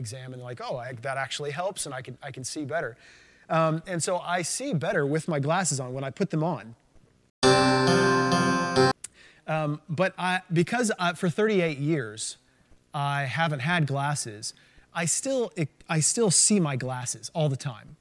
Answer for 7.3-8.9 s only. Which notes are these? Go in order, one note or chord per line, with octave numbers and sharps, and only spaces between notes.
C3 D4
F3
F3
C3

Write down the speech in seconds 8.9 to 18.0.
Um, but I, because I, for 38 years I haven't had glasses, I still, I still see my glasses all the time.